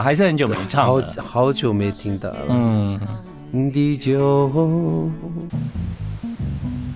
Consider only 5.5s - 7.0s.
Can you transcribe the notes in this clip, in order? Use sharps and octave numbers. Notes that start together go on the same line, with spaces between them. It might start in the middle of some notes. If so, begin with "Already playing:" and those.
B2 D#3 G#3 A#3
A1 F2 A2
G#1
A#3
C#2 F#2 A#2
F#1 C2 B2 B3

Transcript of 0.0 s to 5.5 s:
还是很久没唱了？好好久没听到了。嗯，你就，